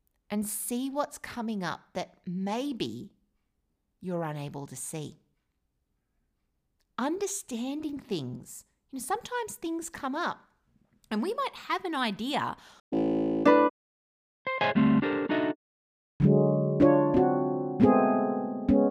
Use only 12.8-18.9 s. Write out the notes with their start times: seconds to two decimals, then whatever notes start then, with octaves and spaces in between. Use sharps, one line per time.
12.92 A1
13.45 A2 D4 B4
14.47 C5
14.61 G#4 C5 C#5 D#5 E5 G#5
14.75 D2 G3 A3 C4
15.02 D4 G4 A4 A#4 C5
15.29 D4 D#4 F#4 A4 D#5 E5
16.20 D3 F#3 G#3
16.80 D4 F4 C#5
17.14 C4 F#4
17.80 G#3 A3 B3 C4 G#4
18.69 G#3 B3 C#4